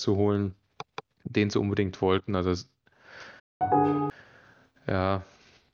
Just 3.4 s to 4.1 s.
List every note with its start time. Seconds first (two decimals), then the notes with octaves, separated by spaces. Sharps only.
3.61 F#5
3.72 D3 G#4 G#5